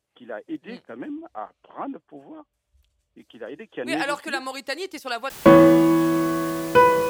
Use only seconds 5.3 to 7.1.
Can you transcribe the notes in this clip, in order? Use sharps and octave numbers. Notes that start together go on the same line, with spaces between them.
E3 B3 C#5
B4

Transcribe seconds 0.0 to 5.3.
qui l'a aidé quand même à prendre le pouvoir. Et qui l'a aidé, qui a Oui, alors que la Mauritanie était sur la voie